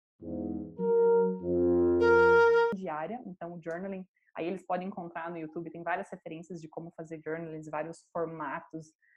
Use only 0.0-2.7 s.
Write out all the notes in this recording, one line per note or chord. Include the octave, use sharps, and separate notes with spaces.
E2 G#2
F#3 A#4
F2
A#4